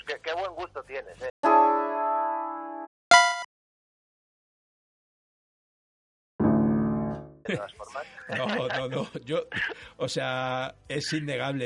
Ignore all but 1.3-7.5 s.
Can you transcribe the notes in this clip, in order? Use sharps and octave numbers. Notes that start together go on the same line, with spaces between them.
D4 E4 G#4 C#6
F5 B5
A1 D2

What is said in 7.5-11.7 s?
De todas formas. No, no, no. Yo, o sea, es innegable.